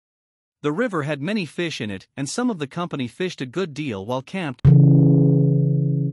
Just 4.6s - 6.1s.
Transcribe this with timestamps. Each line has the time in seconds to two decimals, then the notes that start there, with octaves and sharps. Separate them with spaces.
4.65 C#3 E3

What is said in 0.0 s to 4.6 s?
The river had many fish in it, and some of the company fished a good deal while camped